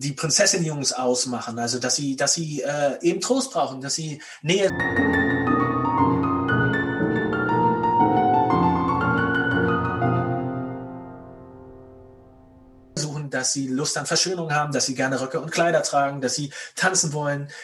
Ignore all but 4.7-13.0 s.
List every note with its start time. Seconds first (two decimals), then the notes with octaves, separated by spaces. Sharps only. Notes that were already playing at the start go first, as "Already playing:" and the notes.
Already playing: F#2 C#3 F3 C4 A6
4.80 A#6
4.96 F2 C#3 F3 A3 A#6
5.13 A6
5.30 A#6
5.47 C3 D#3 A#3 C#4 D#6
5.60 C#6
5.85 A#5
5.97 F#2 C#3 F3 C6
6.23 D#6
6.48 C#2 C#3 F3 A3 F#6
6.73 A6
6.99 D#2 D#3 F#3 A3
7.16 A6
7.33 F6
7.49 A2 F3 A#3 A#5
7.83 A#5
7.99 D#2 D#3 A3 C4 F#5
8.17 F#5
8.34 A5
8.50 F2 C#3 F3 C6
8.63 A5
8.75 C6
8.88 C#6
9.01 A#2 F3 A#3 C#4 F6
9.18 F#6
9.34 F#6
9.51 F#2 F3 A#3 F#6
9.68 D#6
9.85 D#6
10.02 C3 F3 C4 F5